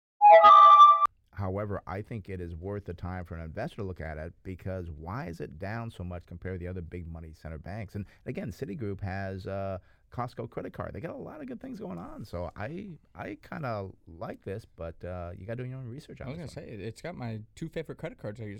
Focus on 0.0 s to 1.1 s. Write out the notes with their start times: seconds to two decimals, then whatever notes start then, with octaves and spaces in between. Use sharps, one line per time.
0.20 G#5
0.30 E5
0.39 D#6
0.48 D6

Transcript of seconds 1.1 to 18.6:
However, I think it is worth the time for an investor to look at it because why is it down so much compared to the other big money center banks? And again, Citigroup has a Costco credit card. They got a lot of good things going on. So I I kind of like this, but uh, you got to do your own research on it. I was going to say it's got my two favorite credit cards I use.